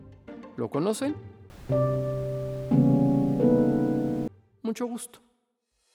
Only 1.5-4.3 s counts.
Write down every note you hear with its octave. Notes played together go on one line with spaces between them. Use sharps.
C3 D5
C#3 E3 G3 A#3 B3 C#4
A#3 B3 D#4 A4 B4